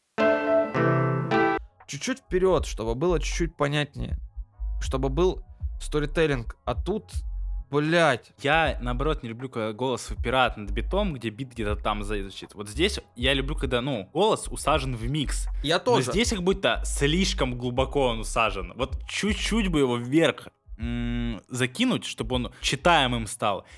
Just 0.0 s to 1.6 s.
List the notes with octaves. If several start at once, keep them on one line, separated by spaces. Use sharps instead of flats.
A3 D4 C5 E5
E5
C3 E3 A3
A3 E4 G4 G5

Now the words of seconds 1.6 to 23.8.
чуть-чуть вперед, чтобы было чуть-чуть понятнее. Чтобы был сторителлинг. А тут, блядь, Я, наоборот, не люблю, когда голос выпирает над битом, где бит где-то там звучит. Вот здесь я люблю, когда, ну, голос усажен в микс. я Но тоже. здесь как будто слишком глубоко он усажен. Вот чуть-чуть бы его вверх м, закинуть, чтобы он читаемым стал.